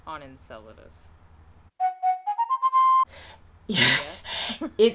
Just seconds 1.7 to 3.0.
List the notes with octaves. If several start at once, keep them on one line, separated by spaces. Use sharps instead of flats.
F#5
F#5
G#5
A#5
C6
C6
C6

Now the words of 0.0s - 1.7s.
on Enceladus.